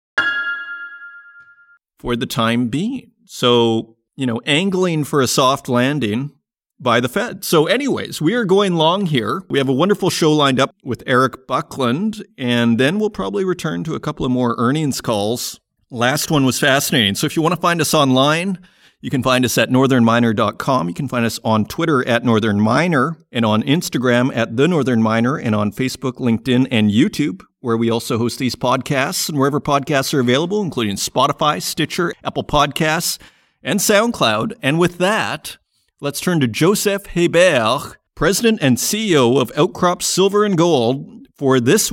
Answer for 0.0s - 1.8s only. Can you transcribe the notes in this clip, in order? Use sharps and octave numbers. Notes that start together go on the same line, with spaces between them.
F6 G#6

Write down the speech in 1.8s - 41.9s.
for the time being. So, you know, angling for a soft landing by the Fed. So, anyways, we are going long here. We have a wonderful show lined up with Erik Buckland, and then we'll probably return to a couple of more earnings calls Last one was fascinating. So if you want to find us online, you can find us at northernminer.com. You can find us on Twitter at Northern Miner and on Instagram at The Northern Miner and on Facebook, LinkedIn, and YouTube, where we also host these podcasts and wherever podcasts are available, including Spotify, Stitcher, Apple Podcasts, and SoundCloud. And with that, let's turn to Joseph Hebert, President and CEO of Outcrop Silver and Gold, for this